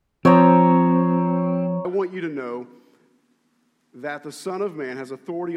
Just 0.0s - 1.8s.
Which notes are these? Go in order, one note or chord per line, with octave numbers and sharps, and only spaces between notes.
F3 C4 C#5 A#5